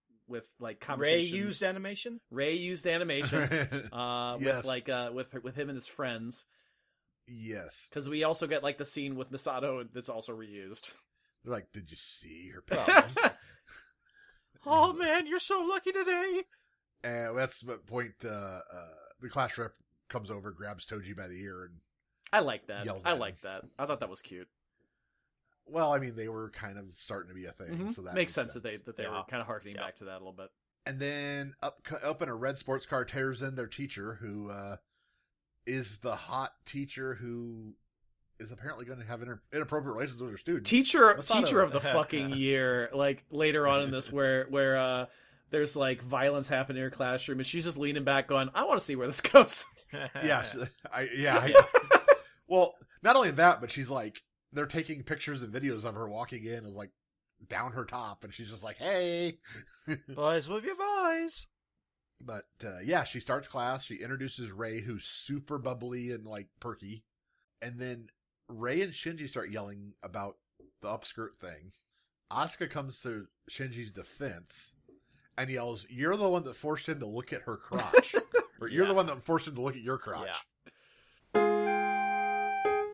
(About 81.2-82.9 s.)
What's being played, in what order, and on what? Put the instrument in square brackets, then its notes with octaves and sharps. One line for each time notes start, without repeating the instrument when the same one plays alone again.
[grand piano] G#3 F4 G#4
[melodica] G5
[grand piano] G#4